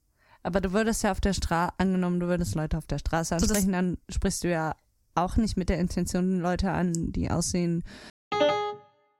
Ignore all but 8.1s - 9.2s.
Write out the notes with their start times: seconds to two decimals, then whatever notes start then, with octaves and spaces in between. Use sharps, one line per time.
8.32 G#4
8.40 D4
8.49 G#4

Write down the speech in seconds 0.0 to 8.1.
Aber du würdest ja auf der Straße, angenommen, du würdest Leute auf der Straße So, ansprechen, dann sprichst du ja auch nicht mit der Intention Leute an, die aussehen,